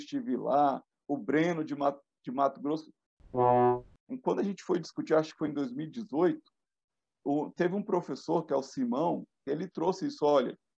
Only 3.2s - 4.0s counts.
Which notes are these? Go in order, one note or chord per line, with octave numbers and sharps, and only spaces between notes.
B2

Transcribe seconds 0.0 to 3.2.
estive lá, o Breno de Mato, de Mato Grosso.